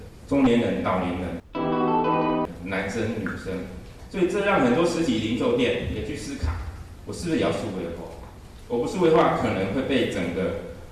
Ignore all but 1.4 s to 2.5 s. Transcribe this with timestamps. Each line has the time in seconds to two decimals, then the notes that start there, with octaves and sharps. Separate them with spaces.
1.55 E3 B3 D#4 E4 G4
1.72 F#4
1.88 A4
2.04 E3 B3 D#4 G4 B4
2.21 B4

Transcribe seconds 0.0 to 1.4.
中年人、老年人、